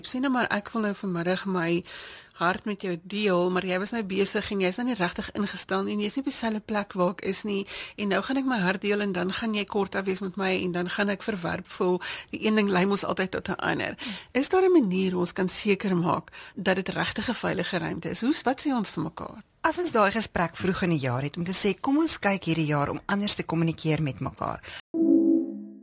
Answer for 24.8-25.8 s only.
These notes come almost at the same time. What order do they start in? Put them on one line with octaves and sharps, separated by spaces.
E4 C4 G#3 C#4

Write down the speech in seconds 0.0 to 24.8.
Sien nou maar ek wil nou vanmiddag my hart met jou deel, maar jy was nou besig en jy's nou nie regtig ingestel nie en jy's nie op dieselfde plek waar ek is nie en nou gaan ek my hart deel en dan gaan jy kort af wees met my en dan gaan ek verwerp voel. Die een ding lei mos altyd tot 'n ander. Is daar 'n manier hoe ons kan seker maak dat dit regtig 'n veilige ruimte is? Hoe wat sê ons vir mekaar? As ons daai gesprek vroeg in die jaar het om te sê kom ons kyk hierdie jaar om anders te kommunikeer met mekaar.